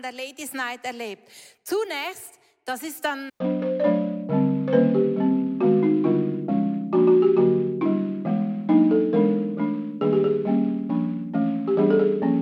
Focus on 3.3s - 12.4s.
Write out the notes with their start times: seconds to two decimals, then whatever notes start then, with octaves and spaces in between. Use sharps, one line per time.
3.40 F#3 B3 D4 C5
3.62 C5
3.80 D5
3.84 F#3 A3 D4 C#5
4.29 D3 G3 C4
4.68 C5
4.73 D#3 G3 A#3 C#4 B4
4.95 G4
5.16 G3 C4
5.61 D#3 G#3 B3 F#4
5.83 D#4
6.04 D3 G3 B3 D4 F4
6.48 F3 G#3 C#4
6.93 F3 A#3 D4 F#4
7.07 F#4
7.22 G4
7.36 D3 F#3 A#3 F#4
7.81 G3 B3 D4 E4
8.25 E3 G#3 B3
8.69 F#3 A#3 D4 D#4
8.91 A4
9.13 E3 G#3 B3 D4 A#4
9.57 E3 A3 D4
10.01 D#3 G3 A#3 D4 G#4
10.13 G4
10.24 G#4
10.45 G3 A#3 C#4
10.89 F3 A#3 D4
11.34 E3 A3 C#4
11.68 G4
11.77 E3 G3 B3 D4 G#4
11.90 A4
11.99 G#4
12.22 F3 A#3 C#4